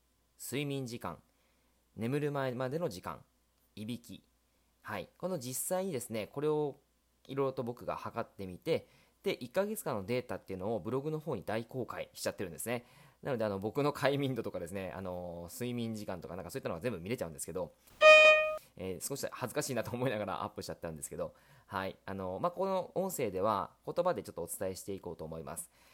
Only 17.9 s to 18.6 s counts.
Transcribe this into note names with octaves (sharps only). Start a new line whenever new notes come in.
D#5